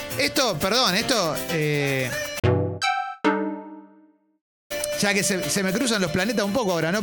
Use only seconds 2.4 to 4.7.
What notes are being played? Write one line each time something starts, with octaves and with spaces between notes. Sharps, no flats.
G2 B2 E3
F#5 G5 E6 G6
G3 D4 D#4 A4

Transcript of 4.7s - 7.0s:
ya que se, se me cruzan los planetas un poco ahora, ¿no?